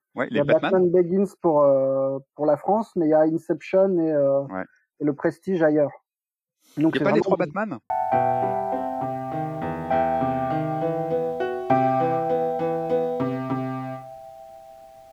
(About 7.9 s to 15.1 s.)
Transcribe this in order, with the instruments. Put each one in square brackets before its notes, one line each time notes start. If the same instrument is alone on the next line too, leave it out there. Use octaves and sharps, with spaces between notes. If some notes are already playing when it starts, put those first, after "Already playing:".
Already playing: [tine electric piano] E5 F#5 G5 A5
[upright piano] B2 [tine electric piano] E5 G5
[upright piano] G3
C4
C3
D#3
E2
[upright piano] E2 [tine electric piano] E5 G5
[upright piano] C3
D#3
E3
B3
F#4
[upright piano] C3 [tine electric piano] E5 G5
[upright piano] E3
B3
E3
B3
C3
C3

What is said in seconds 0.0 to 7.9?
ouais, Il y a Batman. Batman, Begins pour euh, pour la France, mais il y a Inception et, euh, et le Prestige ailleurs. Donc Il n'y a pas les trois Batman?